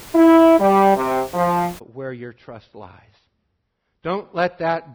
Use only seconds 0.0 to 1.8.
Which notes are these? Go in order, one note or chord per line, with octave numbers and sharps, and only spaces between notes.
E4
G3
C3
F3